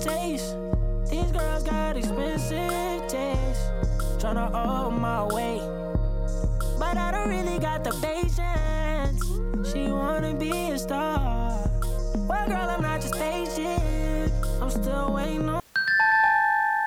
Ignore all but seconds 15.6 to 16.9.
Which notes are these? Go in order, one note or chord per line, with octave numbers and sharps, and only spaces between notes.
G6
A6
A5
A6
G#5